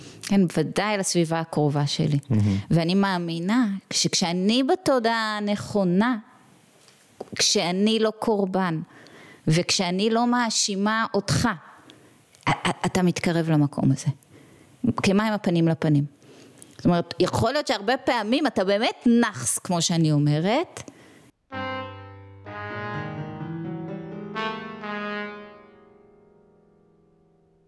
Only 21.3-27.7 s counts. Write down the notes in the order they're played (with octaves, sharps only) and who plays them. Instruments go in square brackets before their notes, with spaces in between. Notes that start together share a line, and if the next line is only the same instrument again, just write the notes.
[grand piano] G2 [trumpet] C4
[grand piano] G#2 [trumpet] G#3
[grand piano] A#2
D#3
D#3
E3
F#3
G3
G#3
[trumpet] A3 [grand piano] A#3
[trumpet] G#3